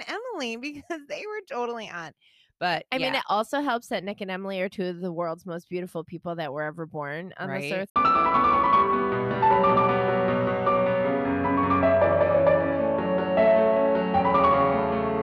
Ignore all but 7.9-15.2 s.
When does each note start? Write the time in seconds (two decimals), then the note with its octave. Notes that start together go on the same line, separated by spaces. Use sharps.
7.96 B3 D6
8.05 E6
8.15 E4 D6
8.25 B5
8.34 B3 C#6
8.44 D6
8.53 B3 C#6
8.63 B5
8.73 G3 C#6
8.93 B3
9.12 B2
9.31 G3
9.42 A5
9.50 F#3 B5
9.63 D6
9.69 B2
9.77 D6
9.89 B3
10.08 F#3
10.28 B2
10.47 B2
10.66 F#3 D6
10.86 B3
11.05 C#3
11.25 F#2
11.44 F#2 B5
11.57 C#6
11.63 F#2
11.70 D6
11.82 F#2 E5
12.01 E3 D5
12.21 E3 D5
12.34 C#5
12.40 E3
12.47 D5
12.60 C#4
12.79 A3
12.98 F#3
13.18 F#3
13.37 A3 E5
13.56 A3
13.76 C#4
13.95 F#3
14.14 E2 G5
14.24 B5
14.34 C#3 D6
14.44 C#6
14.53 C#3
14.72 A3
14.92 A3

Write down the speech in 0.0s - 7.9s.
Emily because they were totally on. But I mean, it also helps that Nick and Emily are two of the world's most beautiful people that were ever born on this earth.